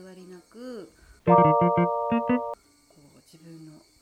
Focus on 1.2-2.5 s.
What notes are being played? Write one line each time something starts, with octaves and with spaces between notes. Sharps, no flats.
F3 A#4 D5 F5 A#5 D6
F3
D#3
F3
F3
A#3
B3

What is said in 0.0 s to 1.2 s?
りなく